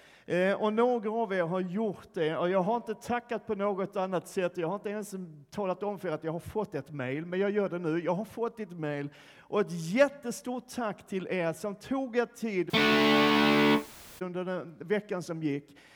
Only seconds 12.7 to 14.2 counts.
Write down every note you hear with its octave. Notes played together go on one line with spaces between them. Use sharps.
A3 D4